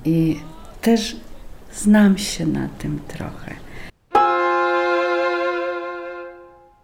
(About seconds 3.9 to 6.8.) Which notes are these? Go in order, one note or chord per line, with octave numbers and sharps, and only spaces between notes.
F4 C5 G#5 E6